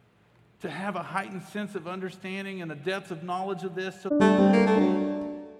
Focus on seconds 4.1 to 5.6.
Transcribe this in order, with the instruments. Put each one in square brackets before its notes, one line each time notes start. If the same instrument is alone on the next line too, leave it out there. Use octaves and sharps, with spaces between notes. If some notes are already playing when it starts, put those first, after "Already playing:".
Already playing: [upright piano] D4
[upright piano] G3 [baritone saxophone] A3
[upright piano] G3 [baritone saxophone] C4
[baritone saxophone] A#3 [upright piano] A4
[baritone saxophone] A3
[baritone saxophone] F#3 [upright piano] D4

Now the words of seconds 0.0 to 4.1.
To have a heightened sense of understanding and a depth of knowledge of this so